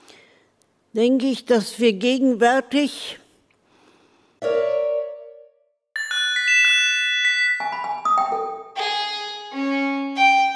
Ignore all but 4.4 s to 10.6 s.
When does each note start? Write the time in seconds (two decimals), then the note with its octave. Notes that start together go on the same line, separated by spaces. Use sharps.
4.42 A#4 C#5 D5 E5
5.96 A6
6.11 F#6
6.36 B6
6.48 E7
6.65 F#6
7.25 B6
7.60 G#5
7.72 B5
7.84 G#5
8.05 D#6
8.18 G5
8.32 A4
8.76 G#4
9.52 C#4
10.16 G5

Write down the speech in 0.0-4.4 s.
denke ich, dass wir gegenwärtig